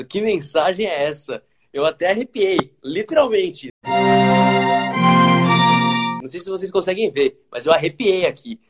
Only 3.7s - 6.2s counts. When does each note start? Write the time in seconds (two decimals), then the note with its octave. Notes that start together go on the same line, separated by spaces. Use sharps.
3.88 C3 G3 C4 F5 A#5
4.94 C3 F3 A#3 G5 C6
5.47 A#5 D6